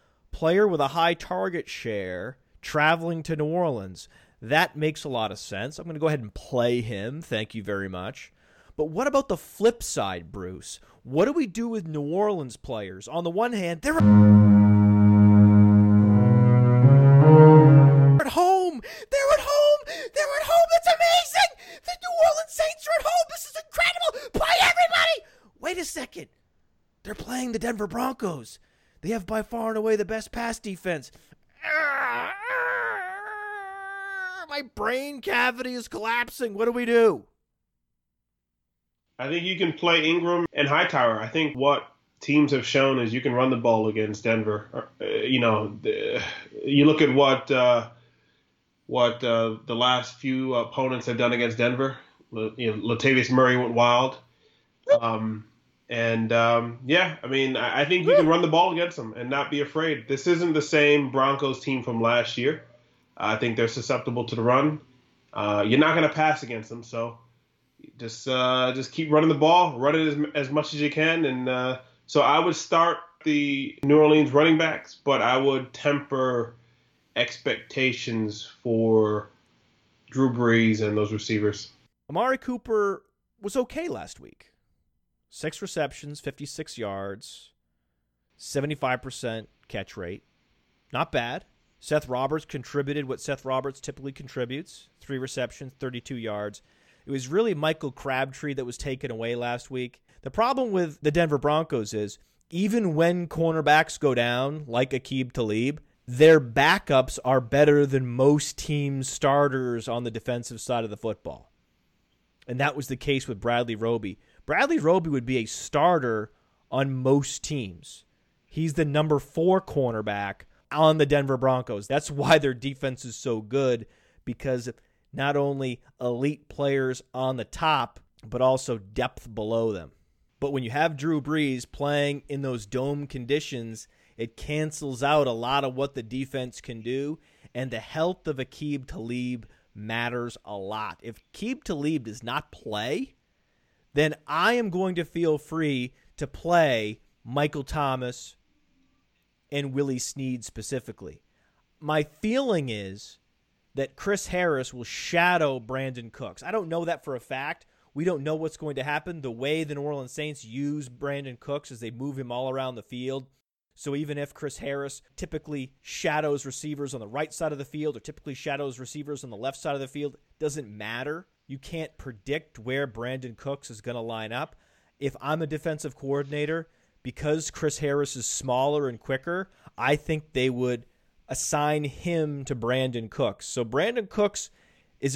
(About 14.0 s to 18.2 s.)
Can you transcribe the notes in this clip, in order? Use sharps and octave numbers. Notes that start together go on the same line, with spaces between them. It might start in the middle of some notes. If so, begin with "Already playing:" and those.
Already playing: G#2
G#2
B2
C#3
D#3
C#3